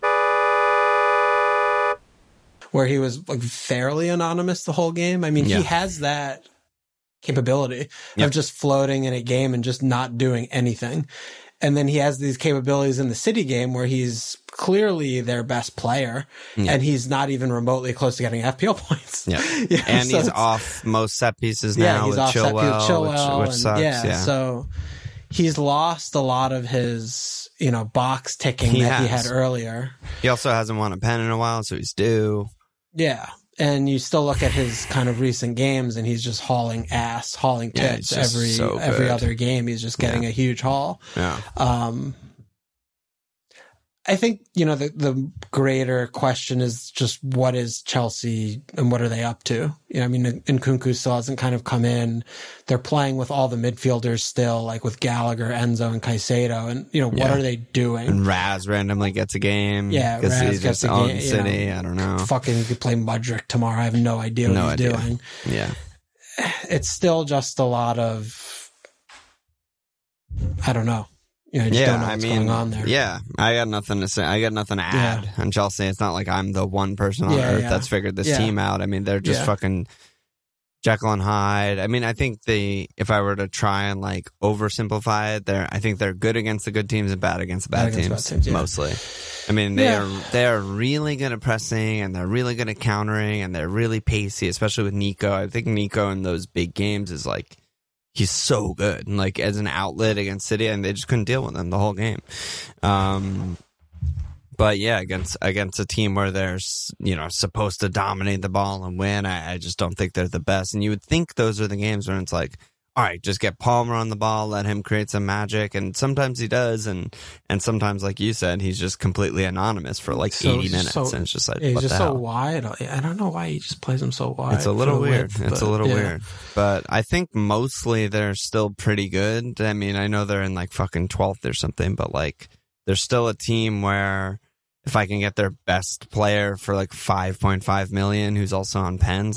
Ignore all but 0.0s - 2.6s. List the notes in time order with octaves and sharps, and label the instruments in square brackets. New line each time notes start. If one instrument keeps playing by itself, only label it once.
[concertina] G#4 B4 D5